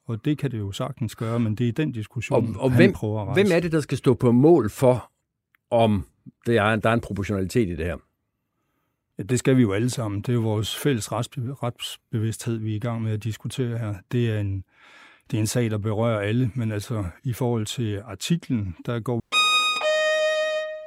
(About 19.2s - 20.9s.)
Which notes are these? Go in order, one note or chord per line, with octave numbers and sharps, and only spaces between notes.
D#6
D#5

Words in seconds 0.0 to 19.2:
Og det kan det jo sagtens gøre, men det er den diskussion, og, og han hvem, prøver at rejse. Hvem er det, der skal stå på mål for, om det er, der er en proportionalitet i det her? Ja, det skal vi jo alle sammen. Det er jo vores fælles retsbevidsthed, vi er i gang med at diskutere her. Det er en, det er en sag, der berører alle, men altså i forhold til artiklen, der går